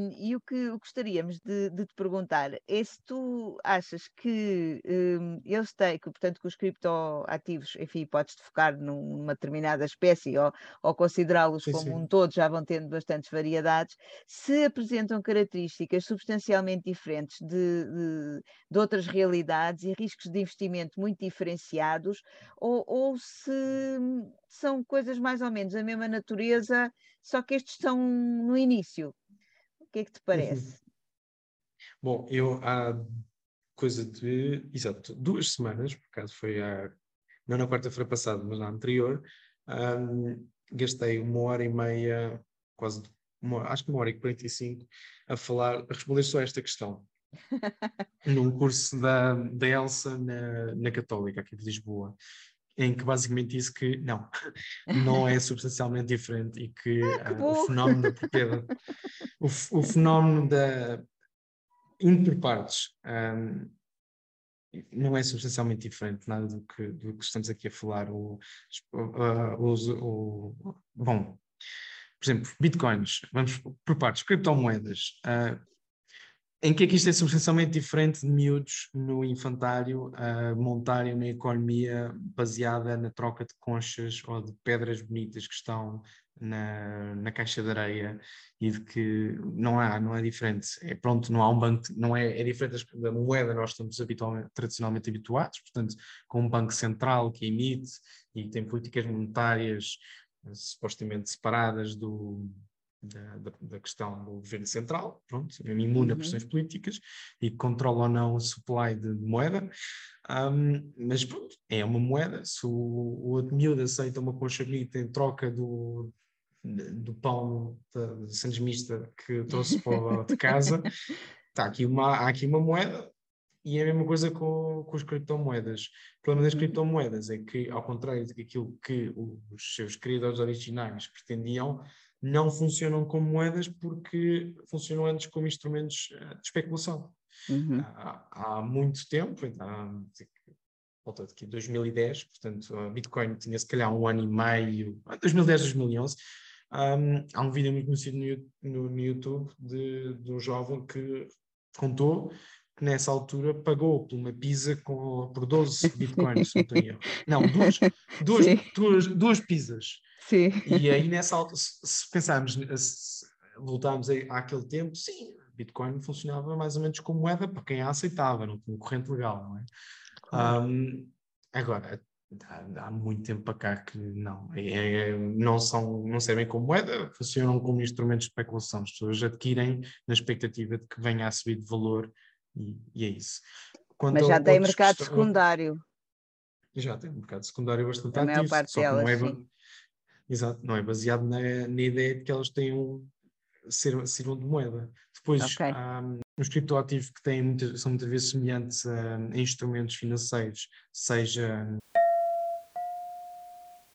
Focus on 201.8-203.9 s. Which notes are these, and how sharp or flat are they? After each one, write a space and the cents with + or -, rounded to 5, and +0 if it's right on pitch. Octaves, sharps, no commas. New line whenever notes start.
F5 -45
F5 +25